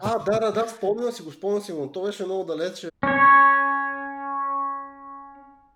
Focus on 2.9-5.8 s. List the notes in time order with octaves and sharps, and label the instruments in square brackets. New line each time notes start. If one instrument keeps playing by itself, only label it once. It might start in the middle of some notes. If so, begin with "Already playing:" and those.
[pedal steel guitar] C#4 C#5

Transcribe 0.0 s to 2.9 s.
А, да, да, да, спомням си го, спомням си го, но то беше много далече